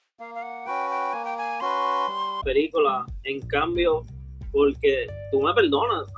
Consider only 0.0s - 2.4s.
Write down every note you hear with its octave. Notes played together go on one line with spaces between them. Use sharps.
A#3 F5
F5
F#5
C#4 F#4 B4 G5
G5
A#3 G#5
G5
G#5
C#4 F#4 B4 C6
G3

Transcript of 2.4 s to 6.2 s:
película, en cambio, porque tú me perdonas,